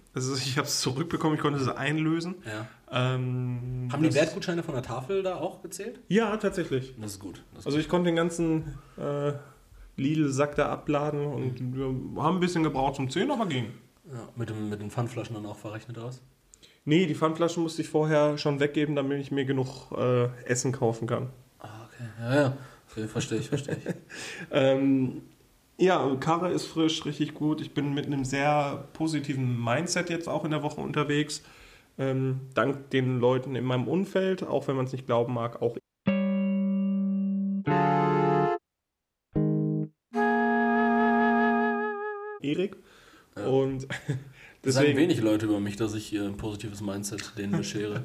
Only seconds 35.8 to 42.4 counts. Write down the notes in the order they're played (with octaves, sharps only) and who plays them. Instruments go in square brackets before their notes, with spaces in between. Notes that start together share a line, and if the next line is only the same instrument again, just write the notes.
[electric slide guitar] G3 C#5
[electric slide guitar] D3 F#3 [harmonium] F4 G#4 A4
[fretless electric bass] D#3 G#3
[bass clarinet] A#3 [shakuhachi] G#4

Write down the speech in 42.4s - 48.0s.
Erik. Und Das sagen deswegen, wenig Leute über mich, dass ich hier ein positives Mindset denen beschere.